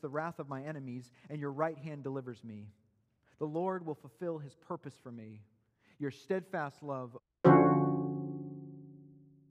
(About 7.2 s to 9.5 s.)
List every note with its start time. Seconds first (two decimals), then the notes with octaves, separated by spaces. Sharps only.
7.45 D3 F3 C#4 F#4 C5